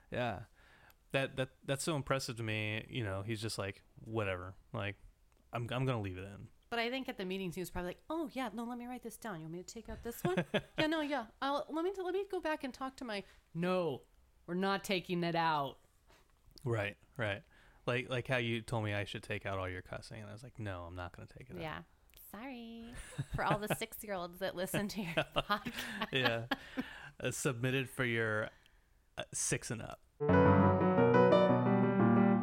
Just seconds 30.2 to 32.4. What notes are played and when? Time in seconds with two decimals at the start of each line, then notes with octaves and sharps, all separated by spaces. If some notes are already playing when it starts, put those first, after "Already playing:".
Already playing: D3
30.29 F#2 B4
30.45 G2
30.62 F#3
30.81 F#3
30.97 B2 A#4
31.14 F#3 B4
31.31 F#3 D5
31.49 B2
31.66 G3
31.83 G3
31.99 A#2
32.16 G3